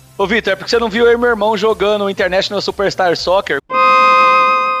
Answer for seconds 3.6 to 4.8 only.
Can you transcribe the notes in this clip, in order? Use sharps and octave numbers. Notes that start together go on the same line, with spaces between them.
C5 D#6